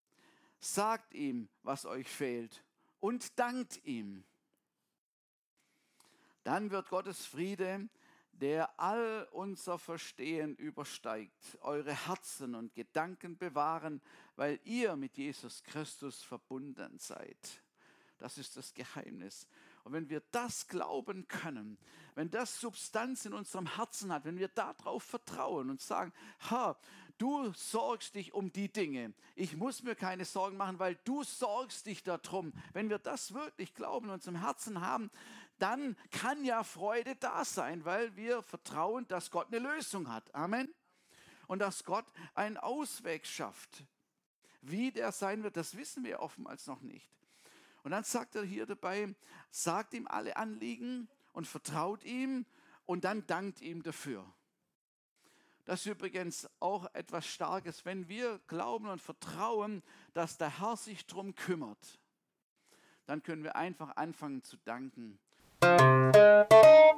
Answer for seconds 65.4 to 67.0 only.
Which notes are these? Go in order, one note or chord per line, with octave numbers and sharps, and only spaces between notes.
F3
C3
G#3
A3
D#4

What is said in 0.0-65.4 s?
Sagt ihm, was euch fehlt und dankt ihm. Dann wird Gottes Friede, der all unser Verstehen übersteigt, eure Herzen und Gedanken bewahren, weil ihr mit Jesus Christus verbunden seid. Das ist das Geheimnis. Und wenn wir das glauben können, wenn das Substanz in unserem Herzen hat, wenn wir darauf vertrauen und sagen, ha, du sorgst dich um die Dinge, ich muss mir keine Sorgen machen, weil du sorgst dich darum. Wenn wir das wirklich glauben und unserem Herzen haben, dann kann ja Freude da sein, weil wir vertrauen, dass Gott eine Lösung hat. Amen. Und dass Gott einen Ausweg schafft. Wie der sein wird, das wissen wir oftmals noch nicht. Und dann sagt er hier dabei, sagt ihm alle Anliegen und vertraut ihm und dann dankt ihm dafür. Das ist übrigens auch etwas Starkes, wenn wir glauben und vertrauen, dass der Herr sich darum kümmert. Dann können wir einfach anfangen zu danken